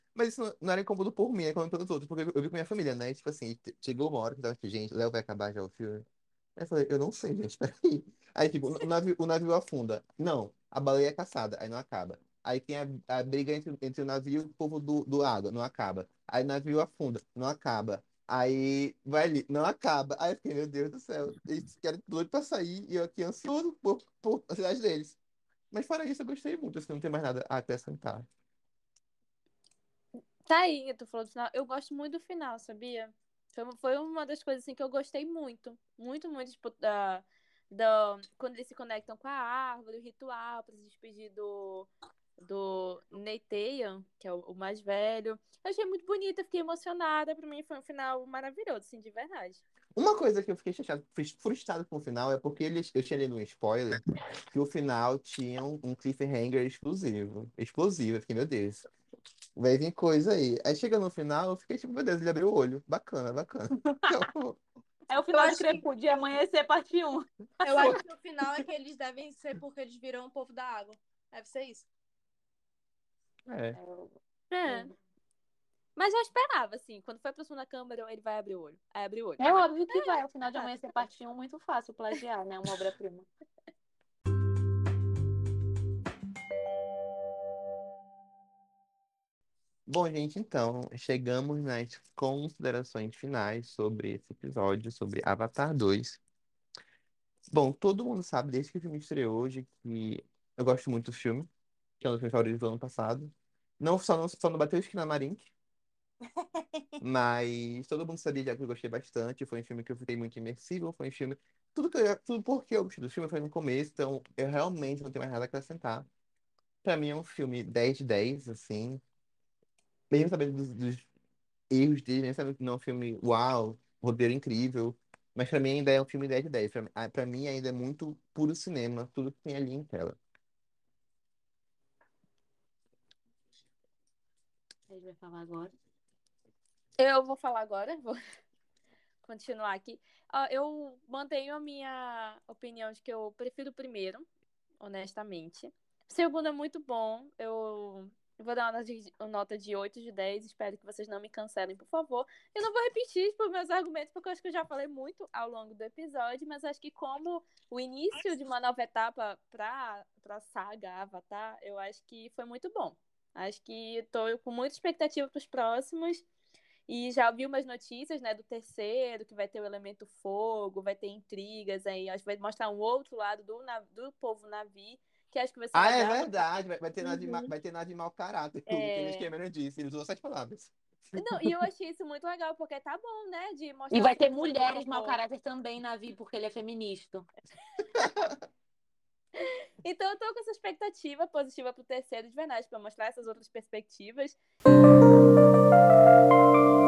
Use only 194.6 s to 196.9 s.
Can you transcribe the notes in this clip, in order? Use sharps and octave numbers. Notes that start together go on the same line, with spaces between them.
C3 G3 D4 C5
D5
A#4
D5
D5
F5
E5
F5
C6
D6